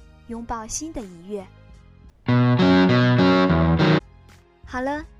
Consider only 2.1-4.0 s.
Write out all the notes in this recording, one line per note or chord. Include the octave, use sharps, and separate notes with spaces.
B2
F#3 C#4
B2
F#3 C#4
E2
D#3 F#3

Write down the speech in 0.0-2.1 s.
拥抱新的一月。